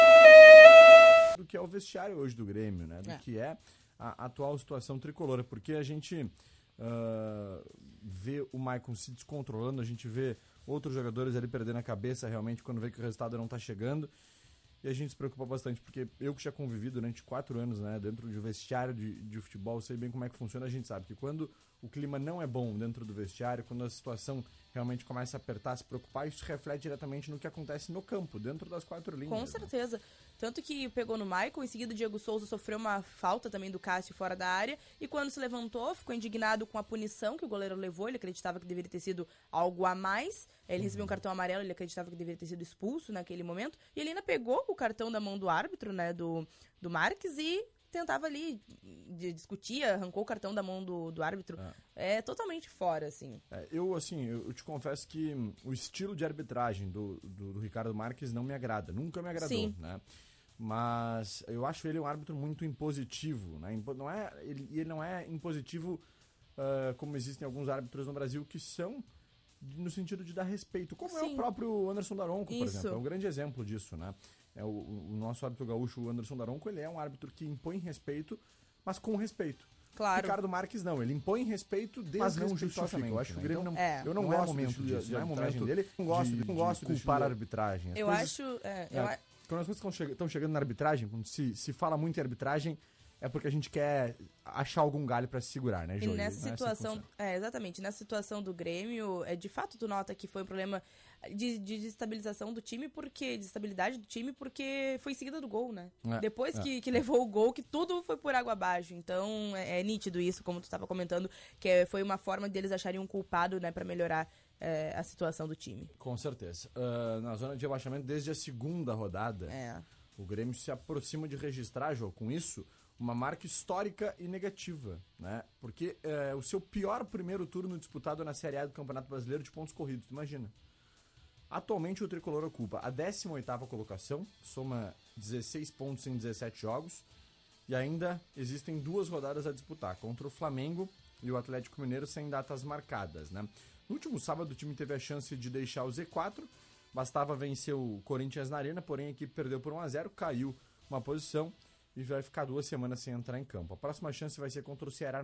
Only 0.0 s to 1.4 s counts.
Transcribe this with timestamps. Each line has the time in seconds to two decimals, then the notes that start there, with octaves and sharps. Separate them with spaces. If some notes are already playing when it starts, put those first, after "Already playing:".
Already playing: E5
0.24 D#5
0.65 E5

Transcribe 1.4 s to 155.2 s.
do que é o vestiário hoje do Grêmio, né? Do é. que é a atual situação tricolora. Porque a gente uh, vê o Maicon se descontrolando, a gente vê outros jogadores ali perdendo a cabeça realmente quando vê que o resultado não está chegando. E a gente se preocupa bastante, porque eu que já convivi durante quatro anos né, dentro de vestiário de, de futebol, sei bem como é que funciona, a gente sabe que quando o clima não é bom dentro do vestiário, quando a situação realmente começa a apertar, se preocupar, isso reflete diretamente no que acontece no campo, dentro das quatro linhas. Com né? certeza. Né? Tanto que pegou no Michael, em seguida o Diego Souza sofreu uma falta também do Cássio fora da área, e quando se levantou, ficou indignado com a punição que o goleiro levou, ele acreditava que deveria ter sido algo a mais, ele uhum. recebeu um cartão amarelo, ele acreditava que deveria ter sido expulso naquele momento, e ele ainda pegou o cartão da mão do árbitro, né, do, do Marques, e tentava ali, discutia, arrancou o cartão da mão do, do árbitro. É. é totalmente fora, assim. É, eu, assim, eu, eu, te confesso que o estilo de arbitragem do, do, do, Ricardo Marques não me agrada. Nunca me agradou, Sim. né? Mas eu acho ele um árbitro muito impositivo, né? Não é, ele, ele não é impositivo uh, como existem alguns árbitros no Brasil que são no sentido de dar respeito, como Sim. é o próprio Anderson Daronco, por Isso. exemplo. É um grande exemplo disso, né? É o, o nosso árbitro gaúcho, o Anderson Daronco, ele é um árbitro que impõe respeito, mas com respeito. Claro. Ricardo Marques não, ele impõe respeito mas não justifica. Eu acho que o Grêmio então, não, é. eu não, não é gosto momento disso, não é momento dele. Não gosto, de, não gosto de, de culpar a arbitragem. As eu coisas, acho, é, eu é, quando as coisas estão chegando na arbitragem, quando se, se fala muito em arbitragem, é porque a gente quer achar algum galho para se segurar, né, Joey? E nessa situação, é, exatamente, nessa situação do Grêmio, é, de fato tu nota que foi um problema de, de desestabilização do time, porque, de estabilidade do time, porque foi em seguida do gol, né? É, Depois é. Que, que levou o gol, que tudo foi por água abaixo. Então, é, é nítido isso, como tu estava comentando, que é, foi uma forma deles acharem um culpado, né, para melhorar é, a situação do time. Com certeza. Uh, na zona de abaixamento, desde a segunda rodada, é. o Grêmio se aproxima de registrar, Jô, com isso, uma marca histórica e negativa, né? Porque é, o seu pior primeiro turno disputado na Série A do Campeonato Brasileiro de pontos corridos, imagina. Atualmente o Tricolor ocupa a 18ª colocação, soma 16 pontos em 17 jogos, e ainda existem duas rodadas a disputar, contra o Flamengo e o Atlético Mineiro sem datas marcadas, né? No último sábado o time teve a chance de deixar o Z4, bastava vencer o Corinthians na arena, porém a equipe perdeu por 1 a 0, caiu uma posição e vai ficar duas semanas sem entrar em campo. A próxima chance vai ser contra o Ceará